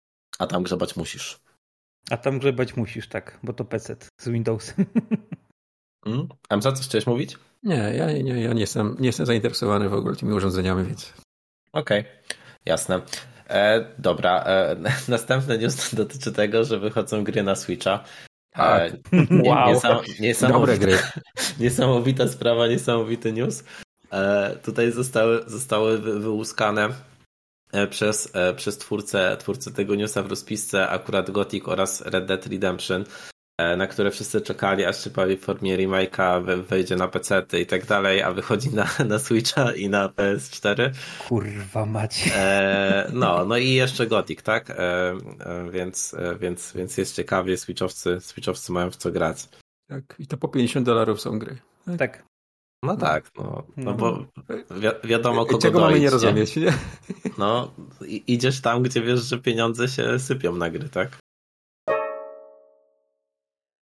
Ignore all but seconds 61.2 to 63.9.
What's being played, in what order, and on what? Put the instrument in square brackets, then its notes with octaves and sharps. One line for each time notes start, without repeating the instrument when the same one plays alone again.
[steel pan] A4 C#5 D#5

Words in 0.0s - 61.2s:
A tam grzebać musisz. A tam grzebać musisz, tak, bo to pecet z Windowsem. Mm? Emza, coś chciałeś mówić? Nie, ja, nie, ja nie, jestem, nie jestem zainteresowany w ogóle tymi urządzeniami, więc Okej, jasne. E, dobra, e, następny news dotyczy tego, że wychodzą gry na Switcha. Tak. E, nie, Wow. niesam, niesamowita, dobre gry. niesamowita sprawa, niesamowity news. E, tutaj zostały, zostały wy, wyłuskane e, przez, e, przez twórcę, twórcę tego newsa w rozpisce akurat Gothic oraz Red Dead Redemption, e, na które wszyscy czekali, aż czypali w formie remake'a, we- wejdzie na PC i tak dalej, a wychodzi na, na Switcha i na PS4. Kurwa macie. E, no, no i jeszcze Gothic, tak? E, e, więc, e, więc, więc jest ciekawie, Switchowcy, Switchowcy mają w co grać. Tak, i to po 50 dolarów są gry. Tak. No tak, no, no No. bo wi wiadomo kogo Czego mamy nie rozumieć, nie? No, idziesz tam, gdzie wiesz, że pieniądze się sypią na gry, tak?